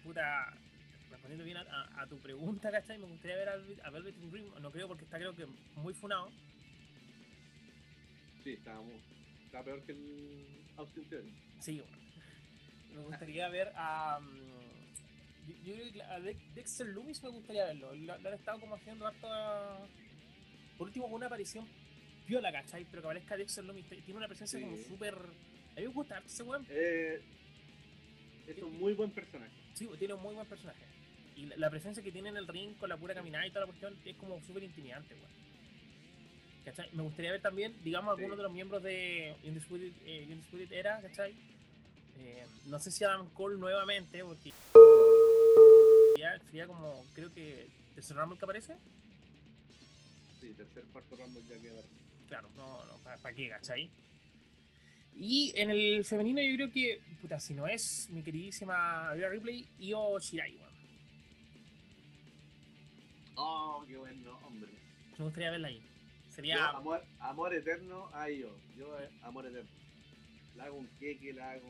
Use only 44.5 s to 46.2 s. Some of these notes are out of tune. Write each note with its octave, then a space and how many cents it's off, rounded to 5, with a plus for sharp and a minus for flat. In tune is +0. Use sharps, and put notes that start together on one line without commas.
A4 +45
A4 +15